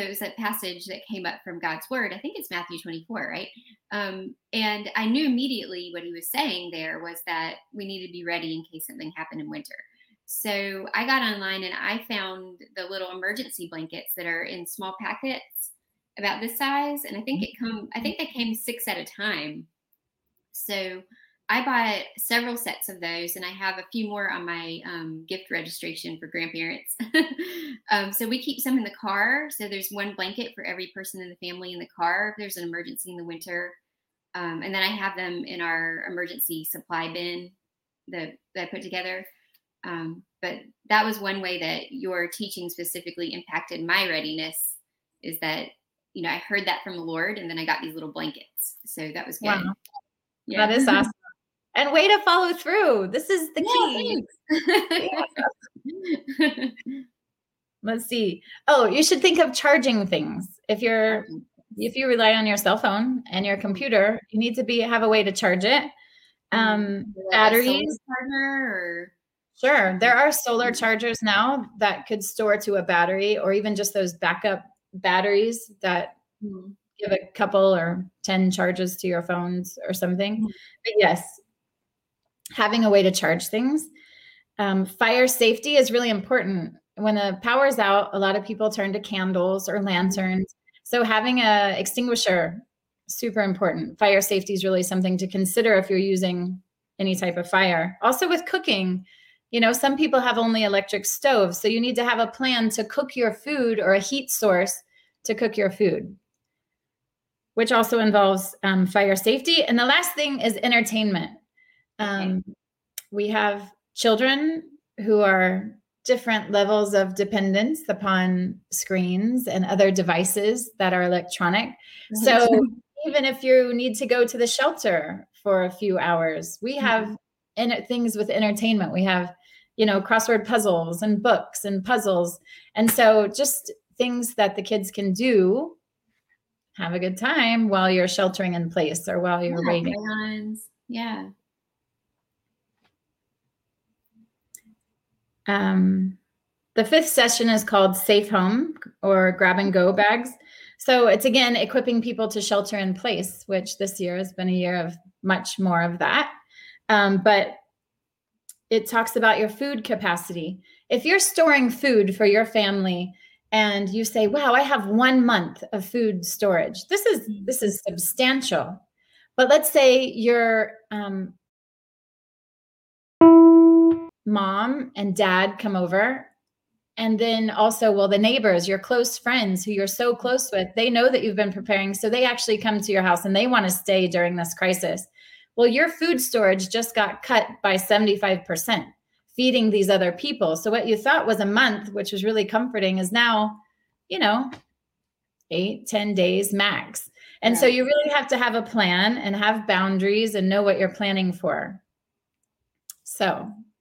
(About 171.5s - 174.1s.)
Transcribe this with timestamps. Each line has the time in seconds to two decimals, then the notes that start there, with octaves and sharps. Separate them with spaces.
173.21 E4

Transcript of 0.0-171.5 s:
it was that passage that came up from God's Word. I think it's Matthew 24, right? Um, and I knew immediately what He was saying there was that we need to be ready in case something happened in winter. So I got online and I found the little emergency blankets that are in small packets about this size. And I think it come I think they came six at a time. So I bought several sets of those, and I have a few more on my um, gift registration for grandparents. um, so we keep some in the car. So there's one blanket for every person in the family in the car if there's an emergency in the winter. Um, and then I have them in our emergency supply bin that, that I put together. Um, but that was one way that your teaching specifically impacted my readiness is that, you know, I heard that from the Lord and then I got these little blankets. So that was good. Wow. Yeah. That is awesome. and way to follow through. This is the key. Let's see. Oh, you should think of charging things. If you're if you rely on your cell phone and your computer, you need to be have a way to charge it. Um, like batteries. Or... Sure, there are solar chargers now that could store to a battery, or even just those backup batteries that mm-hmm. give a couple or ten charges to your phones or something. Mm-hmm. But yes, having a way to charge things. Um, fire safety is really important. When the power's out, a lot of people turn to candles or lanterns. So having a extinguisher super important. Fire safety is really something to consider if you're using any type of fire. Also with cooking, you know, some people have only electric stoves, so you need to have a plan to cook your food or a heat source to cook your food, which also involves um, fire safety. And the last thing is entertainment. Um, okay. We have children who are different levels of dependence upon screens and other devices that are electronic. So even if you need to go to the shelter for a few hours, we have mm-hmm. In, things with entertainment. We have, you know, crossword puzzles and books and puzzles. And so just things that the kids can do, have a good time while you're sheltering in place or while you're yeah, waiting. Yeah. Um, the fifth session is called Safe Home or Grab and Go bags. So it's again equipping people to shelter in place, which this year has been a year of much more of that. Um, but it talks about your food capacity. If you're storing food for your family and you say, "Wow, I have 1 month of food storage." This is this is substantial. But let's say your um,